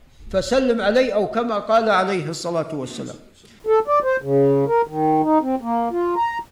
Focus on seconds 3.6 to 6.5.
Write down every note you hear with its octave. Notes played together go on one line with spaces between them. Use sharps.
A4
D5
C5
C#3
A#4
D#3
D#4
C4
A#3
F4
A#5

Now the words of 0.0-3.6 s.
فسلم عليه أو كما قال عليه الصلاة والسلام.